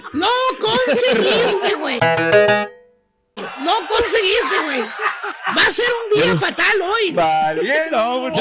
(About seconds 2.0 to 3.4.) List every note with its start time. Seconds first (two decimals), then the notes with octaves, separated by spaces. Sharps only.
2.01 E3
2.17 E3
2.32 G#3
2.48 G#3